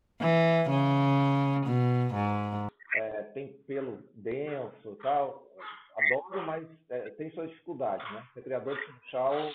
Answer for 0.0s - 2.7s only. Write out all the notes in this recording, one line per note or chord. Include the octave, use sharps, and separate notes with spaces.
E3
C#3
B2
G#2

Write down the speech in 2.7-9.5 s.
é, tem pelo denso e tal. Adoro, mas é, tem suas dificuldades, né? Ser criador de chau